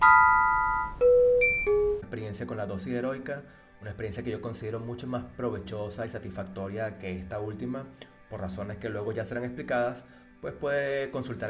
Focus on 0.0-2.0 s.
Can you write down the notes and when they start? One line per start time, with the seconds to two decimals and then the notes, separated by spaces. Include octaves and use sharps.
0.01 A5 B5 D#6 F6 B6
1.01 B4
1.41 D7
1.67 G#4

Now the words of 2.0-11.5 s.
experiencia con la dosis heroica, una experiencia que yo considero mucho más provechosa y satisfactoria que esta última, por razones que luego ya serán explicadas, pues puede consultar